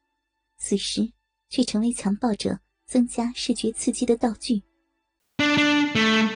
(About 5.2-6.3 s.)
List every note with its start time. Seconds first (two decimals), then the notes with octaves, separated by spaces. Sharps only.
5.40 D4
5.57 D4
5.95 A3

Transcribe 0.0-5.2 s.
此时却成为强暴者增加视觉刺激的道具，